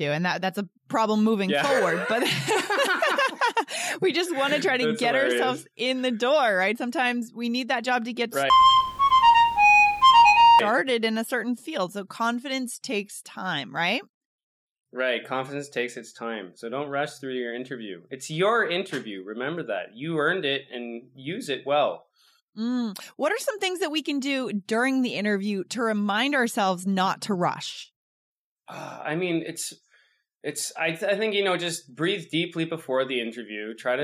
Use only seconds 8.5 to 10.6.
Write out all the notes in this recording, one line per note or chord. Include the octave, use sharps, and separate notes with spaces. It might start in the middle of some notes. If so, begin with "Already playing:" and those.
Already playing: C6
C#6
C6
A#5
A#5
G#5
C6
A#5
G#5
A#5